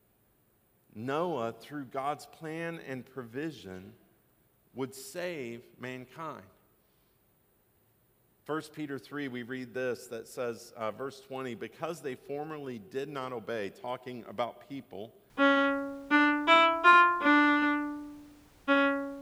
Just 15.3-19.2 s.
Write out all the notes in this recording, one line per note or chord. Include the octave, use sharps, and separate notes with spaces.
C#4
D4
E4
F4
D4
C#4